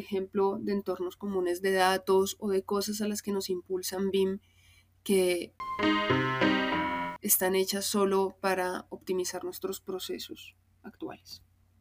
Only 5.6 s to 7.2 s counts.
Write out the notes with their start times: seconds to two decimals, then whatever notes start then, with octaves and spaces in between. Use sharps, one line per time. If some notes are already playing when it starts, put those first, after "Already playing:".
Already playing: C6
5.79 G#3 D#4
6.10 C3
6.41 G3 C4 D#4
6.72 F2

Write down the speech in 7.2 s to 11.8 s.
están hechas solo para optimizar nuestros procesos actuales.